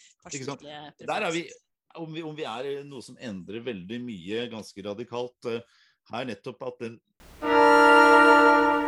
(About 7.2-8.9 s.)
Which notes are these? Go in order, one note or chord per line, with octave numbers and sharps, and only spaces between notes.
D4 E4 A#4 F6